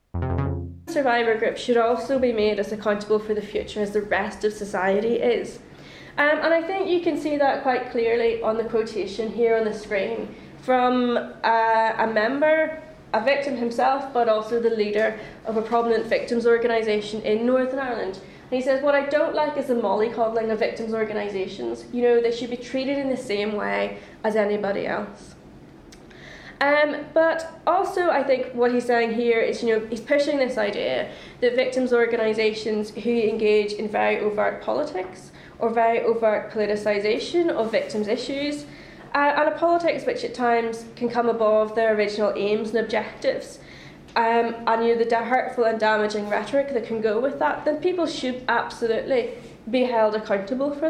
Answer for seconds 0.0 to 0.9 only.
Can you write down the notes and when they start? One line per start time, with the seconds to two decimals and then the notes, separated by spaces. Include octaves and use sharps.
0.14 F2
0.22 C3
0.30 F2
0.38 C#3
0.46 F2